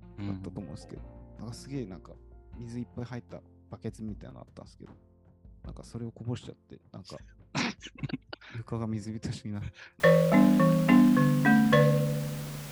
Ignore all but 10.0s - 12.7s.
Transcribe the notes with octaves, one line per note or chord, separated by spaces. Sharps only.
E3 B4 D5
G3 B3 D4
E3
G3 B3 D4
D3
A3 C#4
D3 B4 D5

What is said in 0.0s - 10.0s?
だったと思うんですけど、なんかすげえなんか水いっぱい入ったバケツみたいなのあったんですけど、なんかそれをこぼしちゃって、なんか床が水浸しになって、